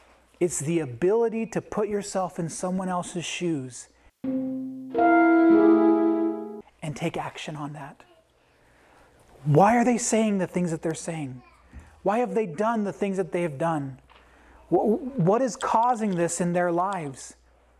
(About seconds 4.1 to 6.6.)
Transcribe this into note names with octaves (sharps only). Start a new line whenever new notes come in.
C4
E4 A#4 F5
A3 G4 G#4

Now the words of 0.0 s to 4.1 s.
It's the ability to put yourself in someone else's shoes